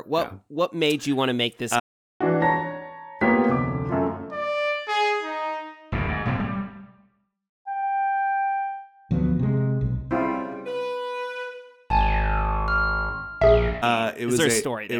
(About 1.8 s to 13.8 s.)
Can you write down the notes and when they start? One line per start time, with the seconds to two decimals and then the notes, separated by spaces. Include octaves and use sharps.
2.20 E3 D4 F#4
2.42 C#5 A5 A#5 A#6
3.21 A#3 B3 F4 G4 C#5 B6
3.49 F1 D2 D6
3.89 F#2 A3 F4
4.32 D5
4.88 G#4
5.23 D#4
5.92 F#1 D2 G2 B2
6.08 G#2
6.25 B1 A2 C3 C4
6.40 G3
7.67 G5
9.11 D2 F3 F#3 B3
9.39 C3 G#3
9.81 B1
10.11 C#3 G3 C4 E4 F4
10.66 B4
11.90 G#1 G#5 A5
12.68 F6
13.41 A#1 G#4 E5